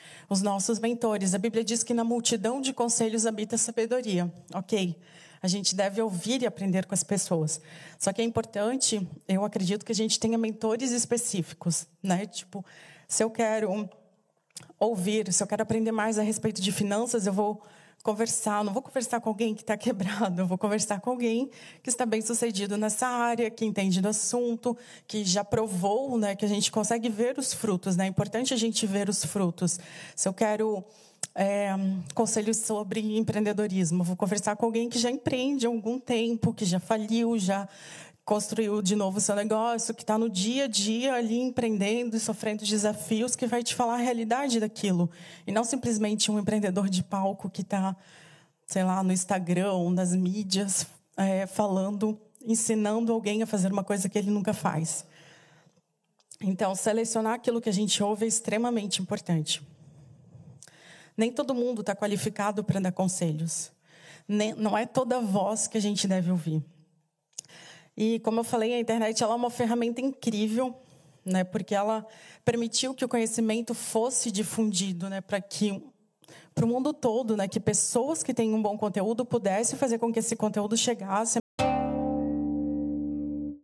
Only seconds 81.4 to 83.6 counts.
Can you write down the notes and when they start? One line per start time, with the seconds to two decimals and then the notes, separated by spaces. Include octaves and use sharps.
81.59 D2 C4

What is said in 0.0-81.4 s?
os nossos mentores. A Bíblia diz que na multidão de conselhos habita a sabedoria. Ok. A gente deve ouvir e aprender com as pessoas. Só que é importante, eu acredito que a gente tenha mentores específicos, né? Tipo, se eu quero ouvir, se eu quero aprender mais a respeito de finanças, eu vou conversar, não vou conversar com alguém que está quebrado, eu vou conversar com alguém que está bem sucedido nessa área, que entende do assunto, que já provou, né, que a gente consegue ver os frutos, né? É importante a gente ver os frutos. Se eu quero é, conselhos sobre empreendedorismo, vou conversar com alguém que já empreende há algum tempo, que já faliu, já construiu de novo o seu negócio, que está no dia a dia ali empreendendo e sofrendo desafios, que vai te falar a realidade daquilo. E não simplesmente um empreendedor de palco que está, sei lá, no Instagram, nas mídias, é, falando, ensinando alguém a fazer uma coisa que ele nunca faz. Então, selecionar aquilo que a gente ouve é extremamente importante. Nem todo mundo está qualificado para dar conselhos. Nem, não é toda voz que a gente deve ouvir. E como eu falei, a internet ela é uma ferramenta incrível, né? Porque ela permitiu que o conhecimento fosse difundido, né? Para que para o mundo todo, né? Que pessoas que têm um bom conteúdo pudessem fazer com que esse conteúdo chegasse a